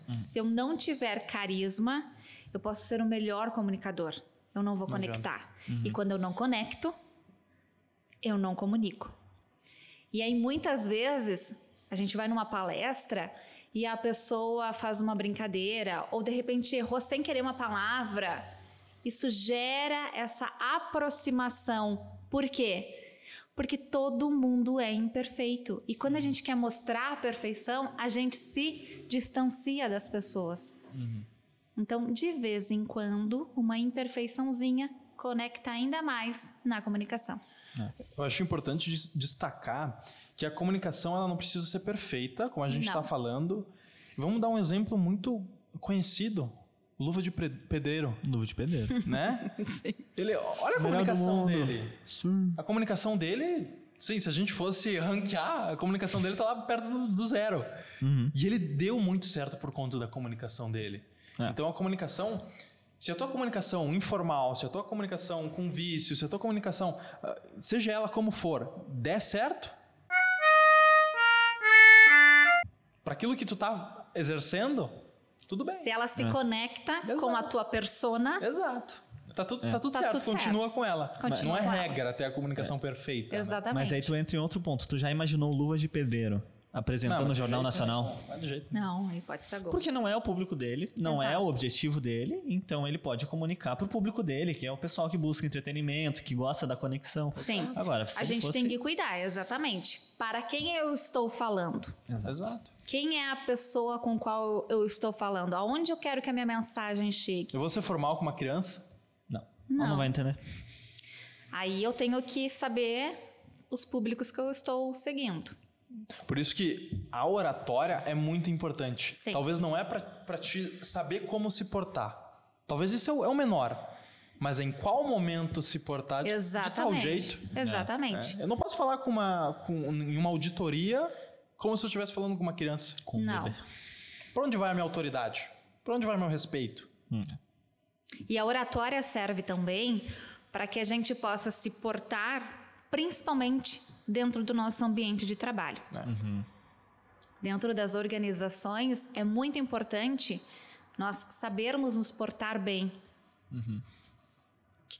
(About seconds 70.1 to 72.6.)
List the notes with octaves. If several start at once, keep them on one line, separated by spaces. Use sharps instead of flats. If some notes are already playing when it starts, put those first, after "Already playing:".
F#5
D#5
A#4
A4
D4
F5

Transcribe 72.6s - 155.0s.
para aquilo que tu tá exercendo, tudo bem. Se ela se É. conecta Exato. com a tua persona, Exato. Tá tudo, É. tá tudo Tá certo, tudo continua certo. com ela. Continua não é regra ter a comunicação perfeita. né? exatamente. Mas aí tu entra em outro ponto. Tu já imaginou Luvas de Pedreiro apresentando Não, de Jornal jeito Nacional? Não, é de jeito Não, aí pode ser. Porque não é o público dele, não é Exato. o objetivo dele, então ele pode comunicar pro público dele, que é o pessoal que busca entretenimento, que gosta da conexão. Sim. Agora, se A ele gente fosse- tem que cuidar, exatamente. Para quem eu estou falando? Exato. Quem é a pessoa com qual eu estou falando? Aonde eu quero que a minha mensagem chegue? Eu vou ser formal com uma criança? Não, não, Não. vai entender. Aí eu tenho que saber os públicos que eu estou seguindo. Por isso que a oratória é muito importante. Sim. Talvez não é pra- pra te saber como se portar. Talvez isso é o, é o menor. Mas é em qual momento se portar de, de tal Exatamente. jeito. Exatamente. É, Eu não posso falar com uma, com, em uma auditoria como se eu estivesse falando com uma criança. Com o Não. bebê. Pra onde vai a minha autoridade? Pra onde vai meu respeito? Hum. E a oratória serve também para que a gente possa se portar, principalmente dentro do nosso ambiente de trabalho. Dentro das organizações, é muito importante nós sabermos nos portar bem. Que